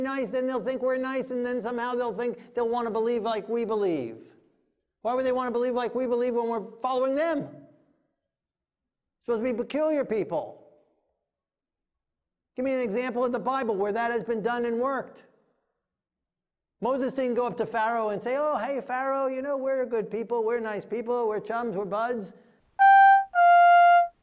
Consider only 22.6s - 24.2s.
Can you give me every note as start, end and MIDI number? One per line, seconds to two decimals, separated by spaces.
22.80 23.20 79
23.35 24.03 77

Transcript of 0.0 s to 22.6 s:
nice, then they'll think we're nice, and then somehow they'll think they'll want to believe like we believe. Why would they want to believe like we believe when we're following them? Supposed to be peculiar people. Give me an example of the Bible where that has been done and worked. Moses didn't go up to Pharaoh and say, Oh, hey, Pharaoh, you know, we're good people, we're nice people, we're chums, we're buds.